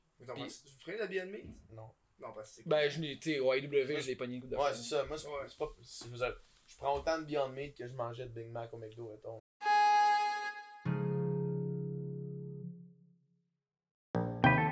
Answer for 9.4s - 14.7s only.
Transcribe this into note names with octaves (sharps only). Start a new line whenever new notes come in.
G#4 G#5
C#3 F3 G#3 D#4
A#1
D#2 C3 B4 G5
A4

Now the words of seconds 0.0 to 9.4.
Mais Puis- tu ferais la Beyond Meat Non. Non, parce que c'est. Ben, je l'ai, tu sais, au AEW, je l'ai pogné une coupe de Ouais, c'est ça. Moi, c'est Ouais. c'est pas. c'est- Je, veux dire, je prends autant de Beyond Meat que je mangeais de Big Mac au McDo, mettons.